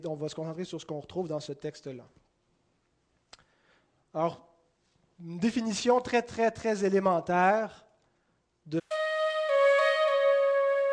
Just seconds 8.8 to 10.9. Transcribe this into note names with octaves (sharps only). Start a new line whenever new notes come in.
D#5
C#5
D#5
C#5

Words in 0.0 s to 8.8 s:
on va se concentrer sur ce qu'on retrouve dans ce texte-là. Alors, une définition très, très, très élémentaire de